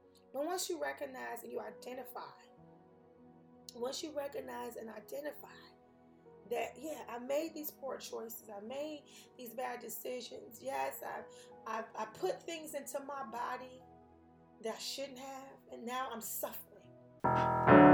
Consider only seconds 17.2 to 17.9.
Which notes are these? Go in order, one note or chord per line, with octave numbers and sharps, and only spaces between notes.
E1
D2 D3 F#3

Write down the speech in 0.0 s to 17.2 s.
But once you recognize and you identify, once you recognize and identify that, yeah, I made these poor choices, I made these bad decisions. Yes, I, I, I put things into my body that I shouldn't have, and now I'm suffering.